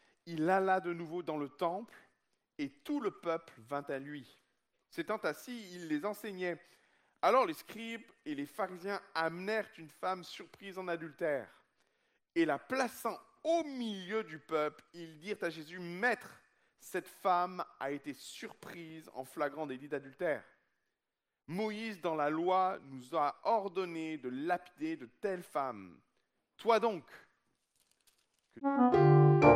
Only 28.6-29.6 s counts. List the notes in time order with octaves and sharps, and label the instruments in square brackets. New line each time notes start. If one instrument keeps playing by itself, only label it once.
[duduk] C#4
B3
[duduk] D3 [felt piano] F4 G4
[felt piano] D#1 D7 [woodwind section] D2 A#2 [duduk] D4